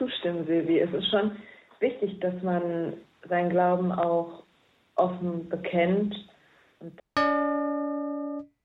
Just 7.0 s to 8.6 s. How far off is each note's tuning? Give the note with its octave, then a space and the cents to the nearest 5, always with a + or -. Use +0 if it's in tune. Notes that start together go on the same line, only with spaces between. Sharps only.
D4 -45 D5 +45